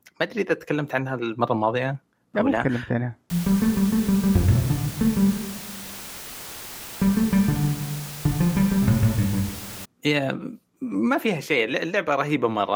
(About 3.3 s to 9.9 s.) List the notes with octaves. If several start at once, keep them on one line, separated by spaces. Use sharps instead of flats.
F3
G3
A3
G3
A3
G3
G3
F2
G2
A2
C3
D3
A3
G3
G3
A3
G3
D3
D3
F3
G3
G3
C3
A2
A2
G2
G2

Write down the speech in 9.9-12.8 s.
هي ما فيها شيء. اللعبة رهيبة مرة.